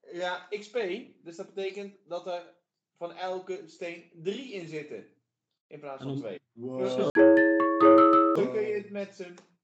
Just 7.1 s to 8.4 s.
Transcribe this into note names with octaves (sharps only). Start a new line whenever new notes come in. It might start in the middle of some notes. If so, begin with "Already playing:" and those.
E4 G#4 C#5 G#6
A6
C#6
E4 G#4 C#5 D#6
E6
E6